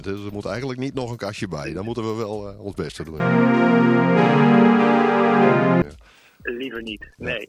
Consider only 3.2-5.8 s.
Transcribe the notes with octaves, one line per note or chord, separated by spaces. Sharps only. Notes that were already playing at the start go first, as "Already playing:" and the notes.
Already playing: C3 F3 A#3 A#4
A#4
D3 G3 A#3 G#4
G4
C3 F3 G#3 F4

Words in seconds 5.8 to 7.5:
Ja. Liever niet, nee.